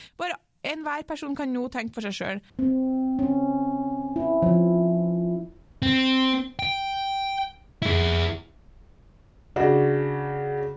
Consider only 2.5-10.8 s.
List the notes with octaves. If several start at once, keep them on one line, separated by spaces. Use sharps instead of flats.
C4
C#4
E4
F3
C4
G5
E4 G#4
C#3 D4 F#4